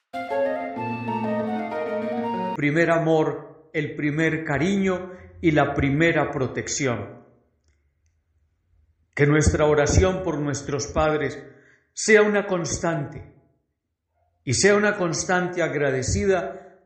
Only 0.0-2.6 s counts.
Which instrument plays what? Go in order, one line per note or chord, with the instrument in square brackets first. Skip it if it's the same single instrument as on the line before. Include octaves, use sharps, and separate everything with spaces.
[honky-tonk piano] C4 [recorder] F5
[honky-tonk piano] A4 [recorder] C#5
[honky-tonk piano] C4 [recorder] D#5
[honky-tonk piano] C4 [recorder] F5
[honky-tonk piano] A#2 [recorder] A5
[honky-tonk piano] A#2
[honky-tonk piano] A3 [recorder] A#5
[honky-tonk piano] A3 [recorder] D#5
[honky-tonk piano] A3
[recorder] F#5
[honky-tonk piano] D#4 [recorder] F5
[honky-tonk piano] A#4 [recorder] D#5
[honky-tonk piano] A3 [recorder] D#5
[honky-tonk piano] A#3 [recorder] D#5
[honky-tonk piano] A#3 [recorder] F#5
[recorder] A#5
[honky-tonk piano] F#3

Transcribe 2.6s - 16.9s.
primer amor, el primer cariño y la primera protección. Que nuestra oración por nuestros padres sea una constante y sea una constante agradecida